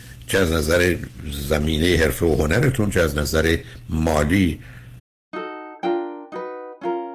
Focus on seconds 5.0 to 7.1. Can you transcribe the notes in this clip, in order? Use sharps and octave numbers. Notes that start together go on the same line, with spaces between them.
D#4 F#4 A4
D4 F4 A#4 G5
D#4 F#4 B4
C#4 F4 A#4